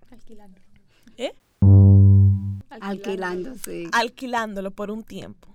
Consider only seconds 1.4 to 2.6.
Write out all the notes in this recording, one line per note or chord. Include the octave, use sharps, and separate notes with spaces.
G2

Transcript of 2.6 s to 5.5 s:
Alquilando, sí. Alquilándolo por un tiempo.